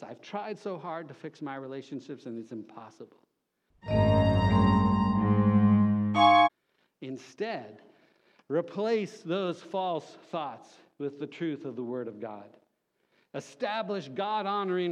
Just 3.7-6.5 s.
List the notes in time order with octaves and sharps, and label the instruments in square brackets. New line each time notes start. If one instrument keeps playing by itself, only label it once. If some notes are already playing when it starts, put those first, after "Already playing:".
[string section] G#1 F#2 A#5 [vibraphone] A3 D#5
[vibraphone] G3 A3 C6
[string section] G#2
[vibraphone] D#4 F5 C6 [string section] G#5 C#6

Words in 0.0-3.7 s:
I've tried so hard to fix my relationships, and it's impossible.